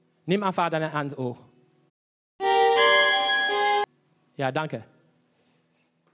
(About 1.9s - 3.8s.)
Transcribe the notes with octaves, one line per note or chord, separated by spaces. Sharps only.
G4 A#4
D5 C6 G#6
G5
G#4 C5